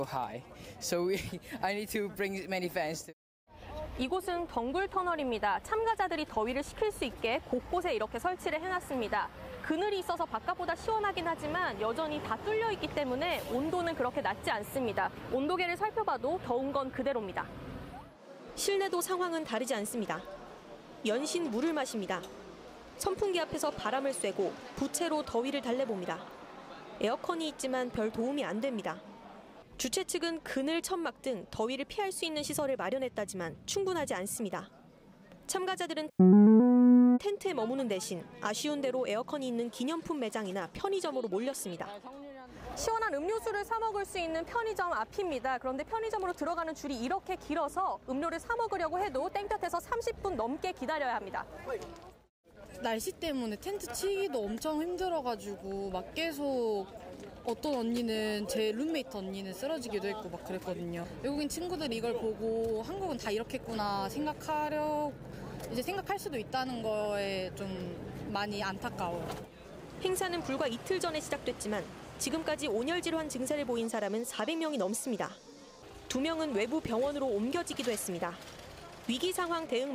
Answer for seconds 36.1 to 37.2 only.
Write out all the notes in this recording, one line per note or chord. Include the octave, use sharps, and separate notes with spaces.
F#3
G#3
A3
B3